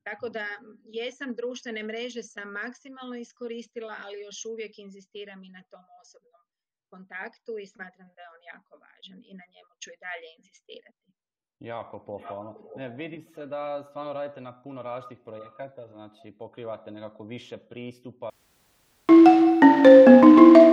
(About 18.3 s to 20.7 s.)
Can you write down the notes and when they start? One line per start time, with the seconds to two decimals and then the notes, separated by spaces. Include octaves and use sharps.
19.09 E4
19.26 F#5
19.62 C#4
19.85 C5
20.07 B3
20.23 D#4
20.37 E4
20.55 E5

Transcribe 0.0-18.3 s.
Tako da jesam društvene mreže sam maksimalno iskoristila, ali još uvijek inzistiram i na tom osobnom kontaktu i smatram da je on jako važan i na njemu ću i dalje inzistirati. Jako pohvalno. Ne, vidi se da stvarno radite na puno različitih projekata, znači pokrivate nekako više pristupa,